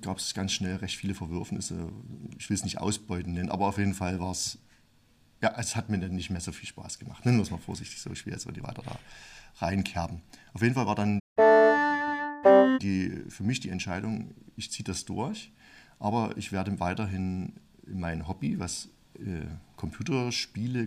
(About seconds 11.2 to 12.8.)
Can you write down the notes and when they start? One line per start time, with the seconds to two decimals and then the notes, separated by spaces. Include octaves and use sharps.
11.38 A3 D4
12.45 G3 C4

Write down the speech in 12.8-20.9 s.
die, für mich die Entscheidung, ich ziehe das durch, aber ich werde weiterhin mein Hobby, was äh, Computerspiele,